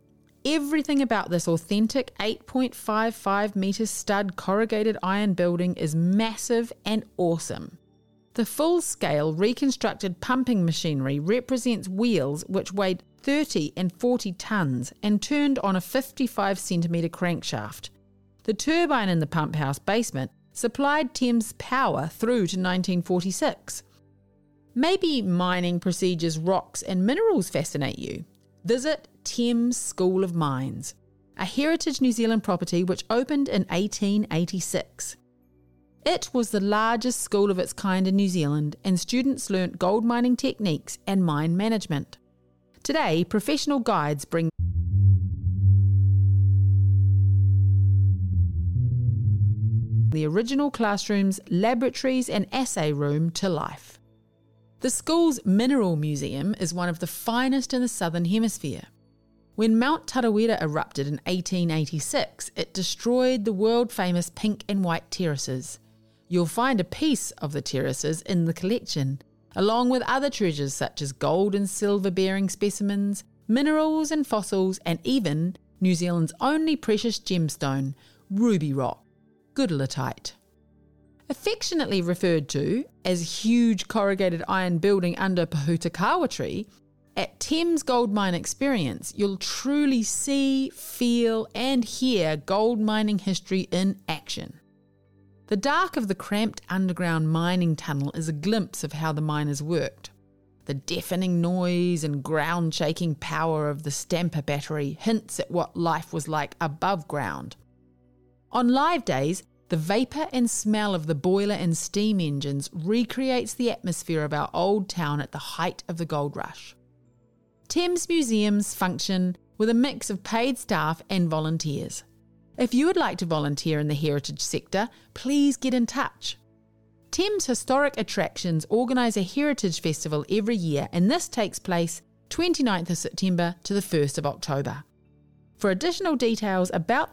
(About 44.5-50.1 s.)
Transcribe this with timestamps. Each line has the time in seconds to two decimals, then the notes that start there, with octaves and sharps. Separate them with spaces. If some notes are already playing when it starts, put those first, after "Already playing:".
44.59 F2
44.75 F2
44.91 G2
45.13 F#2
45.34 F#2
45.46 F#2
45.55 G2
48.11 F#2
48.33 F2
48.55 F2
48.75 B2
48.91 B2
49.07 G#2
49.24 G#2
49.40 G#2
49.61 A2
49.83 A2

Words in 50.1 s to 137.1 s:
the original classrooms, laboratories, and assay room to life. The school's Mineral Museum is one of the finest in the Southern Hemisphere. When Mount Tarawera erupted in 1886, it destroyed the world famous pink and white terraces. You'll find a piece of the terraces in the collection, along with other treasures such as gold and silver bearing specimens, minerals and fossils, and even New Zealand's only precious gemstone, ruby rock, goodletite. Affectionately referred to as huge corrugated iron building under Pohutukawa tree, at Thames Gold Mine Experience, you'll truly see, feel, and hear gold mining history in action. The dark of the cramped underground mining tunnel is a glimpse of how the miners worked. The deafening noise and ground shaking power of the Stamper battery hints at what life was like above ground. On live days, The vapour and smell of the boiler and steam engines recreates the atmosphere of our old town at the height of the gold rush. Thames museums function with a mix of paid staff and volunteers. If you would like to volunteer in the heritage sector, please get in touch. Thames Historic Attractions organise a heritage festival every year, and this takes place 29th of September to the 1st of October. For additional details about